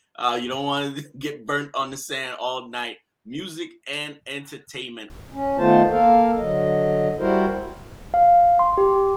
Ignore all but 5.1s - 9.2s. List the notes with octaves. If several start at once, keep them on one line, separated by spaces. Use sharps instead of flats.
C#4
D#3 A3 B3 F4 C5 A5
A#3 A4 A#4 F5
D3 F#3 D#5
G3 E4 F#4 A#4 C5
F5
C6
G4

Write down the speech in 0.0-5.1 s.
Uh, you don't want to get burnt on the sand all night. Music and entertainment.